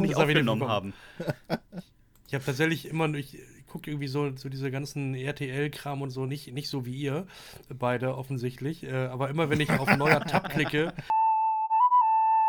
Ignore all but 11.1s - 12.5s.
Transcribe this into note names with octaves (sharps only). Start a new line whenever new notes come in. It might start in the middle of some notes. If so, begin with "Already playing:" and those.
Already playing: A5
A5
B5
B5
A5